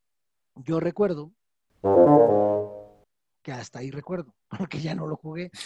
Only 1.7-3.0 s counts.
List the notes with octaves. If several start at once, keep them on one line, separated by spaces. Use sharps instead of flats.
G2
F2
D3
A#2
G#2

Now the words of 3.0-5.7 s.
que hasta ahí recuerdo, porque ya no lo jugué.